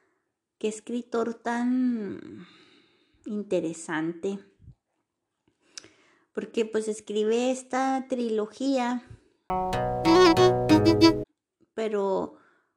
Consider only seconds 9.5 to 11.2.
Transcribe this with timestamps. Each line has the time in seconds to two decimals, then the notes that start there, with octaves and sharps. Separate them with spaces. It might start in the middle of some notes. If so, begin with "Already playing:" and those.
Already playing: F#3
9.73 B2
10.04 F#3 E4
10.16 F#4
10.26 E4
10.37 B2 F#4
10.69 G#2 D#4
10.85 E4
11.01 E4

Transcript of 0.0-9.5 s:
qué escritor tan interesante. Porque pues escribe esta trilogía,